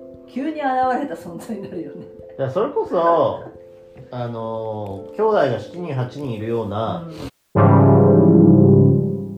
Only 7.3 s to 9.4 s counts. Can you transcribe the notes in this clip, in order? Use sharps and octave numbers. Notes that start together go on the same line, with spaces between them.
G#2 C#3 E3 F3 G3